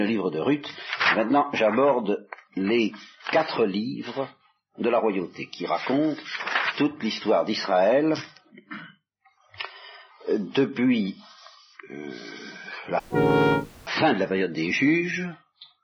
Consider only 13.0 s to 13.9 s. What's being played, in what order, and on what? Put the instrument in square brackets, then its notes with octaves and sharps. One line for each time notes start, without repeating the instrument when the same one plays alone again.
[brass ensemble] A1 D3 C#4 F#4 G#4 A#4